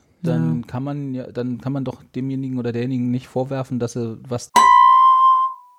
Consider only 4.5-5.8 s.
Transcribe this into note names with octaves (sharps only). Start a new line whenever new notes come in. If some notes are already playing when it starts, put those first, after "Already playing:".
B5 C6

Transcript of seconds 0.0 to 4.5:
dann Ja. kann man ja, dann kann man doch demjenigen oder derjenigen nicht vorwerfen, dass er was